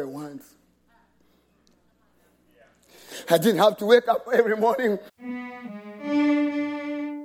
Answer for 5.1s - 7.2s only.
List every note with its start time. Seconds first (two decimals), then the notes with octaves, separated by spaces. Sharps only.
5.23 B3
5.70 G#3
6.05 D4
6.51 D4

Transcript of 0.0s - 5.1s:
I want. I didn't have to wake up every morning.